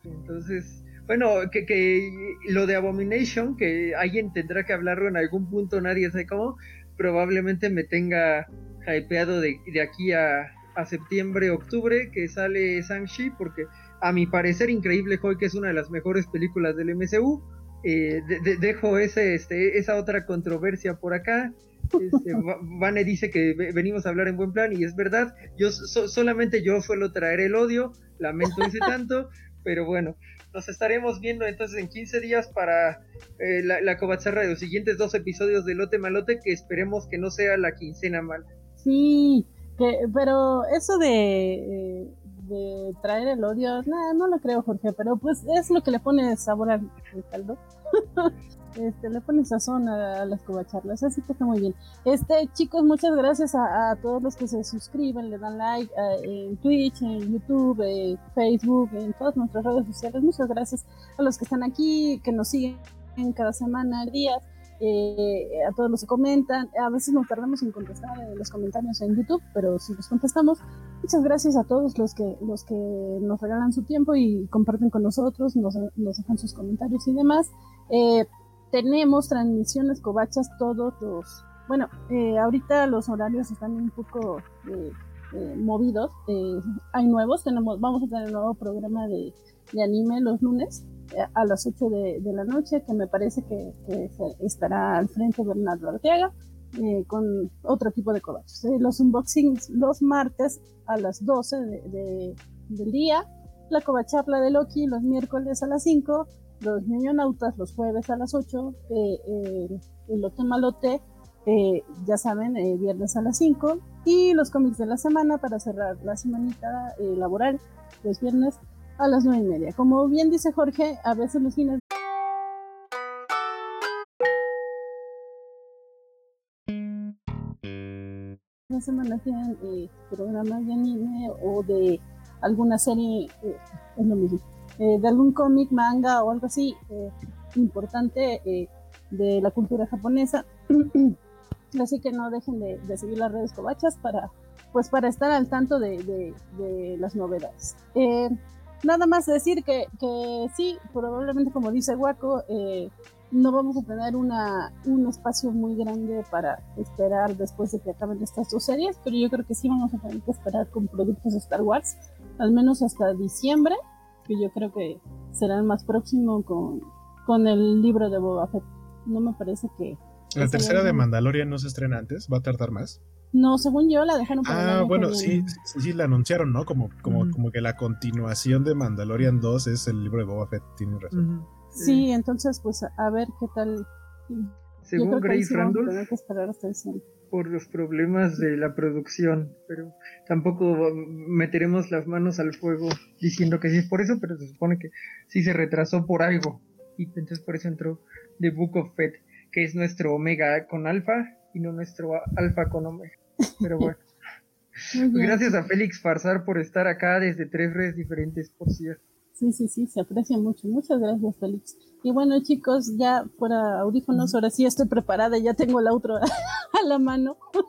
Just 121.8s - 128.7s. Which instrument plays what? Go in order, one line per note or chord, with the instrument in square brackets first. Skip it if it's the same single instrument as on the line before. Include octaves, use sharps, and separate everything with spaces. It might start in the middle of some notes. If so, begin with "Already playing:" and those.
[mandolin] G4 C#6
B3 B5
F#4 A4 D6 E6
G#4 B5 F6 G6
[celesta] B4 G#5 A#6
[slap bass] G#3
D1
G2